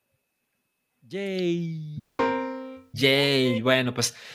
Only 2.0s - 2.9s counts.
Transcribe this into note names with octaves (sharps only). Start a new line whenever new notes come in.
C4 A#4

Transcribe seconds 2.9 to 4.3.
Yay. Bueno, pues